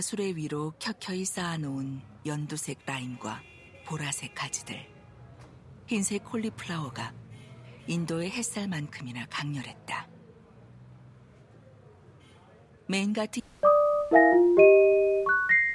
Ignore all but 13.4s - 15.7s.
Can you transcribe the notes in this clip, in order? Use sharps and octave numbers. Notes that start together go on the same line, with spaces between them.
D5 D6 D#6
E4 A#4 E5 F5 G#5 A#6
F4
G4 D#5 D#7
C#6 F#6
A#6 C7